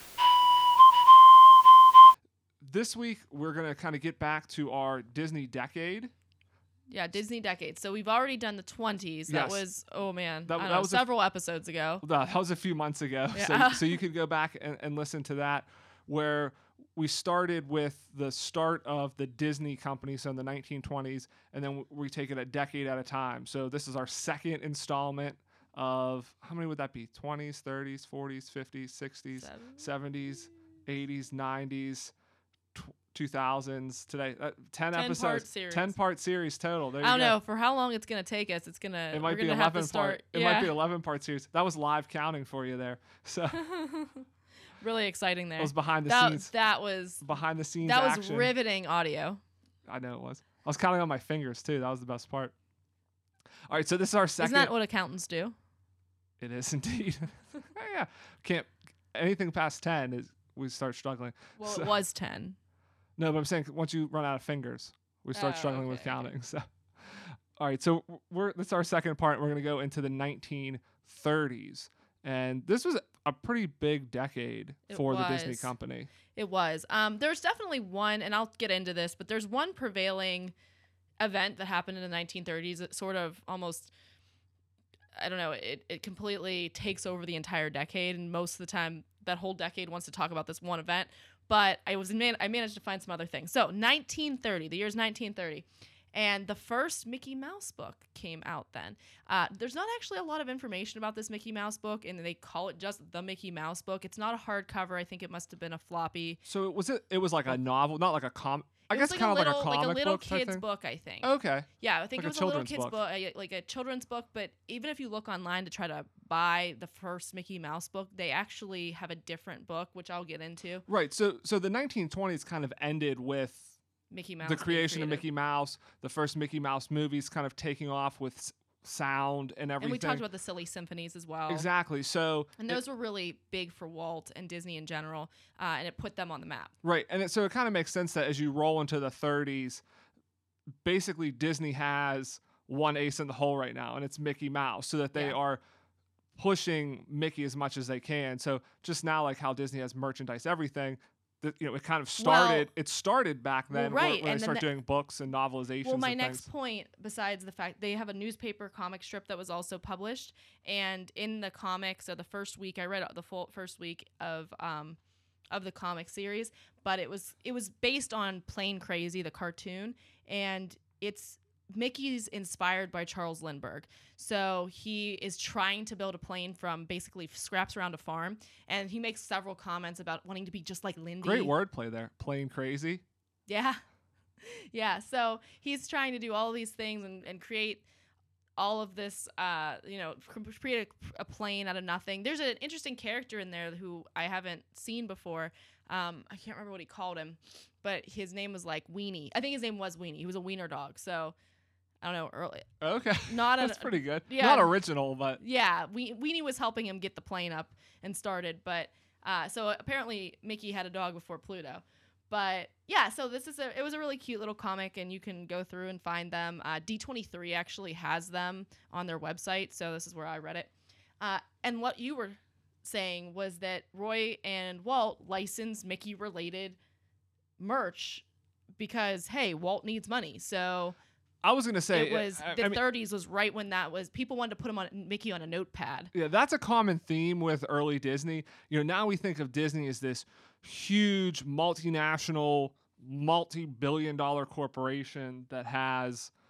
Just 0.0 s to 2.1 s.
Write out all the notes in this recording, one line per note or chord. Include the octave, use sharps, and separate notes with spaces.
B5
C6
B5
C6
C6
C6